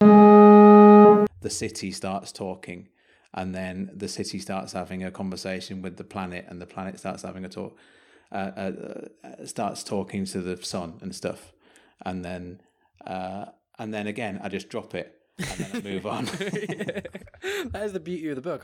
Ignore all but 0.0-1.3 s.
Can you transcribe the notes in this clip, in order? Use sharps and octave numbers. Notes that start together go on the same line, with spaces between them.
G#3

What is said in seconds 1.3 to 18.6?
the city starts talking, and then the city starts having a conversation with the planet, and the planet starts having a talk, uh, uh, uh, starts talking to the sun and stuff, and then, uh, and then again, I just drop it and then move on. that is the beauty of the book.